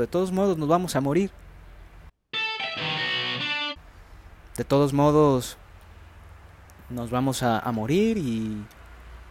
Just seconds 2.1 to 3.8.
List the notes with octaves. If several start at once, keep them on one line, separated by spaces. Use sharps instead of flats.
A4
E5 G5
G2 D#3
B1 F#4
D4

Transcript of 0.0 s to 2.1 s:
De todos modos, nos vamos a morir.